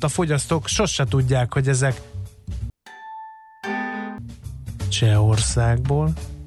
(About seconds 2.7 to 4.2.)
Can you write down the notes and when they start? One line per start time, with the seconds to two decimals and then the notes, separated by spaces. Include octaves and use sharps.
2.86 A5
3.63 G#3 B3 G4 A4 D6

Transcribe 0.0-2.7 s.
A fogyasztók sose tudják, hogy ezek